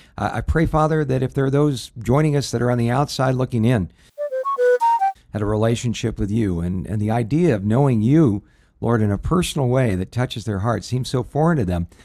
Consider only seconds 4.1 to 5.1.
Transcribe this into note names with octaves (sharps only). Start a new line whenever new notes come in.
D5
C5
C#6
B4
A#5
G5